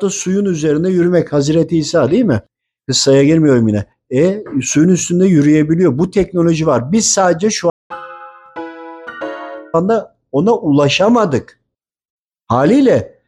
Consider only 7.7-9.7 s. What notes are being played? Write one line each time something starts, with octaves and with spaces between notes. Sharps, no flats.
C5 G#5 D#6 E6 F#6
E4 B4 G#5 F#6
D6 F6 F#6 A#6
D#4 F4 A4 C#5 D#5 B5